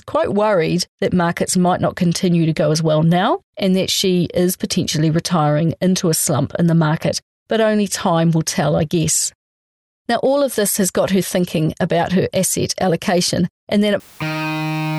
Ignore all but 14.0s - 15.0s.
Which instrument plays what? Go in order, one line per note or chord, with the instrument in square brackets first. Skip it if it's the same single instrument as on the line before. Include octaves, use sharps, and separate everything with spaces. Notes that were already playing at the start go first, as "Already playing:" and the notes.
[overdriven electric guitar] D#3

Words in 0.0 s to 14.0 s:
quite worried that markets might not continue to go as well now, and that she is potentially retiring into a slump in the market. But only time will tell, I guess. Now, all of this has got her thinking about her asset allocation and that it